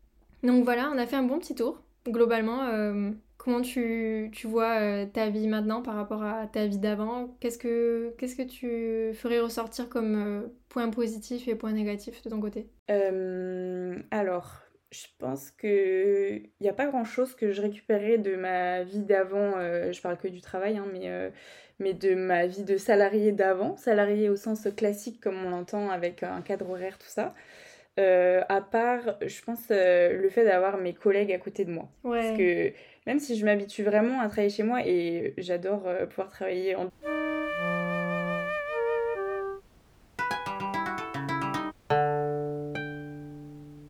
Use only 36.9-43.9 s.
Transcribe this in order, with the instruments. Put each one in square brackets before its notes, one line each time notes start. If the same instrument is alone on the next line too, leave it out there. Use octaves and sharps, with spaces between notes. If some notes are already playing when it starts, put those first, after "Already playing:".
[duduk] D#4 [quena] D5
[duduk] F3
A#4
G4
[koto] B4
G#5
G3
G3
E4
F#4
A4
C#3
E4
G3
D#4
[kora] D3
G5